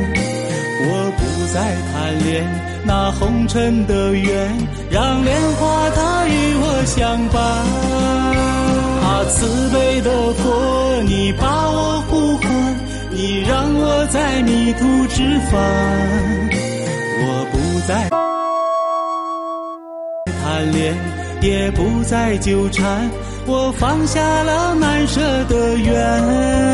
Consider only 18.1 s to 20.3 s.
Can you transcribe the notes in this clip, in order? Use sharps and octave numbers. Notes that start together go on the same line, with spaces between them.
E4 E5 F#5 C#6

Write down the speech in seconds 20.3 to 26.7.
贪恋，也不再纠缠，我放下了难舍的缘。